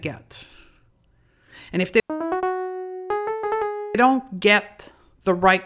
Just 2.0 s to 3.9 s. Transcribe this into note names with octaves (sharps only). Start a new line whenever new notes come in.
D#4
E4
F#4
F#4
G#4
A4
G#4
A4
G#4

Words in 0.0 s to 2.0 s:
get. And if they